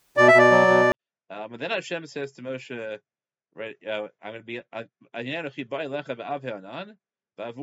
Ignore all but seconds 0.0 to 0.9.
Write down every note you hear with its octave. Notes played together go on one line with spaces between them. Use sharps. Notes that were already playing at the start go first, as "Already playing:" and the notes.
B2 D5
E5
B2 D5
F#3
B2